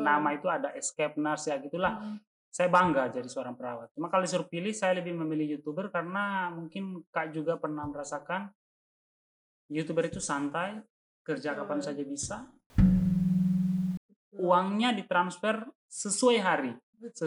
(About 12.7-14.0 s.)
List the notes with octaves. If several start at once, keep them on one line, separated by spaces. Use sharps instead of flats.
E3 F#3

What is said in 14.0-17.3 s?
uangnya ditransfer sesuai hari, Betul.